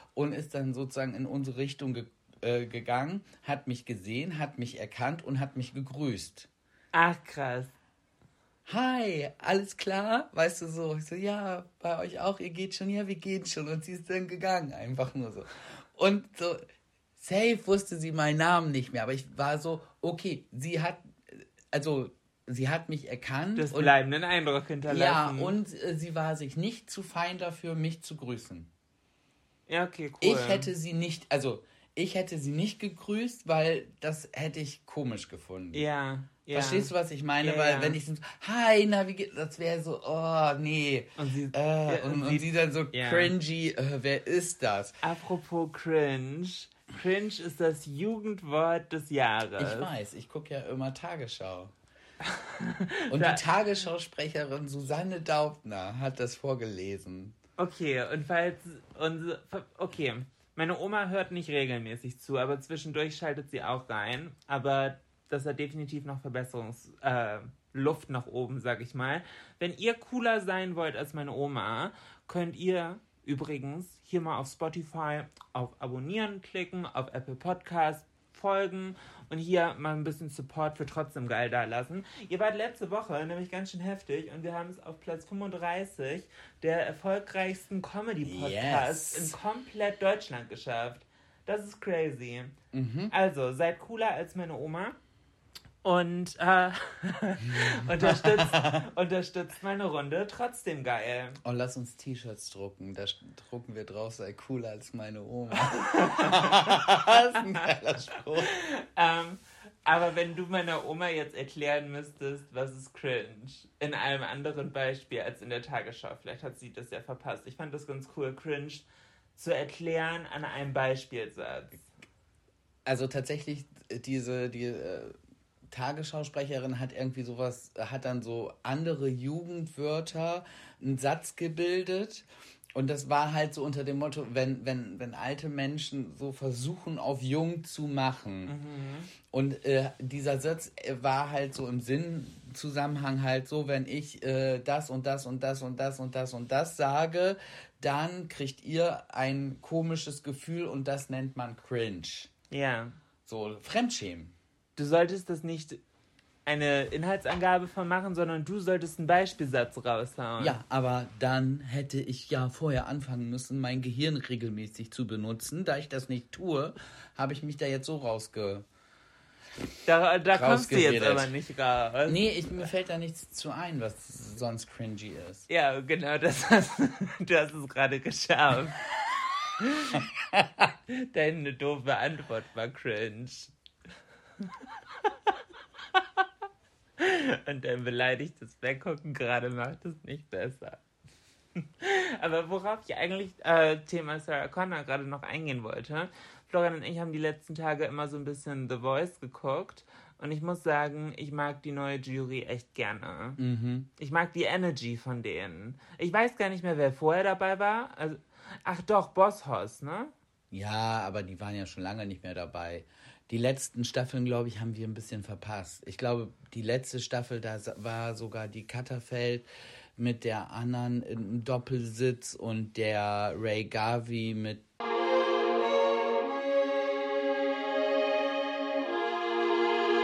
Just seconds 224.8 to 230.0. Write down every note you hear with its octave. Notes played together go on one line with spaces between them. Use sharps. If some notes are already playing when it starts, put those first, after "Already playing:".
Already playing: A#3 F4 G#4
C5
C#5
C#4 G#4 C#5
D#5
A#3 F4 G#4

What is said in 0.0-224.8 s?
und ist dann sozusagen in unsere Richtung ge äh, gegangen, hat mich gesehen, hat mich erkannt und hat mich gegrüßt. Ach, krass. Hi, alles klar? Weißt du so? Ich so, ja, bei euch auch, ihr geht schon, ja, wir gehen schon. Und sie ist dann gegangen, einfach nur so. Und so, safe wusste sie meinen Namen nicht mehr, aber ich war so, okay, sie hat, also, sie hat mich erkannt. Das und, bleibenden Eindruck ja, hinterlassen. und äh, sie war sich nicht zu fein dafür, mich zu grüßen. Ja, okay, cool. Ich hätte sie nicht, also, ich hätte sie nicht gegrüßt, weil das hätte ich komisch gefunden. Ja. Ja. Verstehst du, was ich meine? Ja, Weil ja. wenn ich so, hi, na, wie geht, das wäre so, oh, nee. Und sie- äh, und, und und sie- dann so cringy, äh, wer ist das? Apropos cringe. Cringe ist das Jugendwort des Jahres. Ich weiß, ich gucke ja immer Tagesschau. Und die Tagesschausprecherin Susanne Daubner hat das vorgelesen. Okay, und falls unsere. Okay, meine Oma hört nicht regelmäßig zu, aber zwischendurch schaltet sie auch rein. Aber das hat definitiv noch Verbesserungs. Äh, Luft nach oben, sag ich mal. Wenn ihr cooler sein wollt als meine Oma, könnt ihr übrigens hier mal auf Spotify auf Abonnieren klicken, auf Apple Podcast folgen und hier mal ein bisschen Support für trotzdem geil da lassen. Ihr wart letzte Woche nämlich ganz schön heftig und wir haben es auf Platz 35 der erfolgreichsten Comedy-Podcasts Yes. in komplett Deutschland geschafft. Das ist crazy. Mhm. Also, seid cooler als meine Oma. Und äh, unterstützt, unterstützt meine Runde. Trotzdem geil. Oh, lass uns T-Shirts drucken. Da drucken wir drauf, sei cooler als meine Oma. das ist ein geiler Spruch. Ähm, aber wenn du meiner Oma jetzt erklären müsstest, was ist cringe, in einem anderen Beispiel als in der Tagesschau, vielleicht hat sie das ja verpasst. Ich fand das ganz cool, cringe zu erklären an einem Beispielsatz. Also tatsächlich, diese, die äh, Tagesschausprecherin hat irgendwie sowas, hat dann so andere Jugendwörter, einen Satz gebildet. Und das war halt so unter dem Motto, wenn, wenn, wenn alte Menschen so versuchen, auf jung zu machen. Und äh, dieser Satz äh, war halt so im Sinnzusammenhang halt so, wenn ich äh, das und das und das und das und das und das sage, dann kriegt ihr ein komisches Gefühl und das nennt man cringe. Ja. So, Fremdschämen. Du solltest das nicht eine Inhaltsangabe von machen, sondern du solltest einen Beispielsatz raushauen. Ja, aber dann hätte ich ja vorher anfangen müssen, mein Gehirn regelmäßig zu benutzen. Da ich das nicht tue, habe ich mich da jetzt so rausge Da, da kommst du jetzt aber nicht raus. Nee, ich, mir fällt da nichts zu ein, was sonst cringy ist. Ja, genau, das hast du hast es gerade geschafft. Deine doofe Antwort war cringe. Und dein beleidigtes Weggucken gerade macht es nicht besser. Aber worauf ich eigentlich äh, Thema Sarah Connor gerade noch eingehen wollte, Florian und ich haben die letzten Tage immer so ein bisschen The Voice geguckt und ich muss sagen, ich mag die neue Jury echt gerne. Ich mag die Energy von denen. Ich weiß gar nicht mehr, wer vorher dabei war. Also, ach doch, Boss Hoss, ne? Ja, aber die waren ja schon lange nicht mehr dabei. Die letzten Staffeln, glaube ich, haben wir ein bisschen verpasst. Ich glaube, die letzte Staffel, da war sogar die Katterfeld mit der anderen im Doppelsitz und der Ray Garvey mit